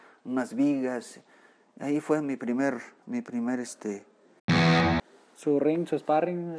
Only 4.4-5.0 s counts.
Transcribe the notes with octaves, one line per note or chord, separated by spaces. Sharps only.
E2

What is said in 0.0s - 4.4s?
unas vigas, ahí fue mi primer, mi primer este,